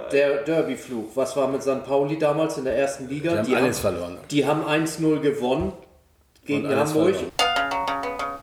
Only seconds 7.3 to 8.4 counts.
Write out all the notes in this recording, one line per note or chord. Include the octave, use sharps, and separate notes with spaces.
B3 F5
C#3
F#3
C#3
B3
C#3